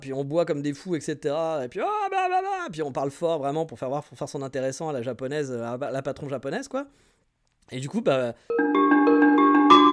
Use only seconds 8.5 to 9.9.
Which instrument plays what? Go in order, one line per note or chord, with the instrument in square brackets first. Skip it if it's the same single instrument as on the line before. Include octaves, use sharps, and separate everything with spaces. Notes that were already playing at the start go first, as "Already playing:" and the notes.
Already playing: [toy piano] A#4
D4
G4
D4
A#4
D4
G4
D4
F#4 D6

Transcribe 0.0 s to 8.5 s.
Puis on boit comme des fous, etc. Et puis, oh, blablabla. Puis on parle fort, vraiment, pour faire voir, pour faire son intéressant à la japonaise, à la patron japonaise, quoi. Et du coup, bah,